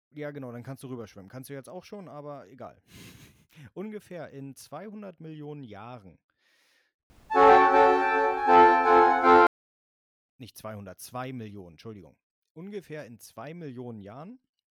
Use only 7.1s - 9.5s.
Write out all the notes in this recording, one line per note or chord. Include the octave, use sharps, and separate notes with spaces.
A5
C#4 F#4 A4 F#5 G#5
G5 A5
C#4 F#4 A4 G5 A5
C#4 F#4 A4
G#5
C4 F4 A4 G5 A5
C4 F4 A4 F#5 G#5
C4 F4 A4 F5 G5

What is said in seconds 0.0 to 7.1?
Ja, genau, dann kannst du rüberschwimmen. Kannst du jetzt auch schon, aber egal. Ungefähr in 200 Millionen Jahren,